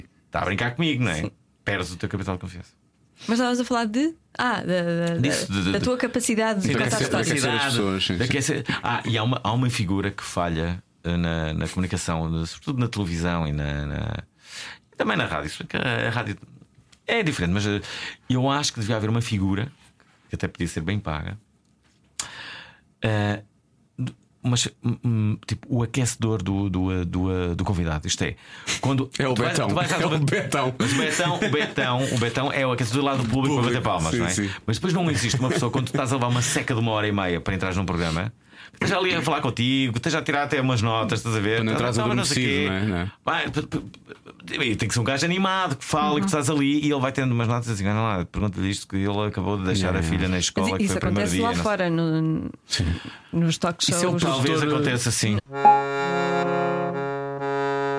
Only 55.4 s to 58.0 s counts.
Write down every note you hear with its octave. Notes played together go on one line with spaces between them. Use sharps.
C#3
G#5
F3
C#3
C#3
C#3